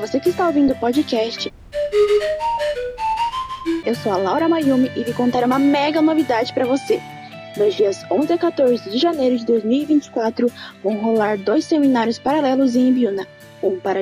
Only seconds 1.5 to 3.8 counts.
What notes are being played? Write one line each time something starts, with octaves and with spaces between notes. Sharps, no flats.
D5
G#4
G#4
D#5
A#5
D5
B4
A5
A#5
C6
C6
E4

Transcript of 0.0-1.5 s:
você que está ouvindo o podcast,